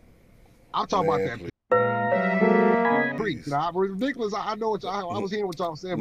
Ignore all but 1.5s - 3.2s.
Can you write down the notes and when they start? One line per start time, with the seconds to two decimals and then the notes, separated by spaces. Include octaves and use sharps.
1.72 A#2 G#3 B4 F5 A#5
2.12 F#3 G3 C#5 E5
2.41 G#3 A#3 F#4 A4
2.85 C#3 B3 D#5 G#5 B5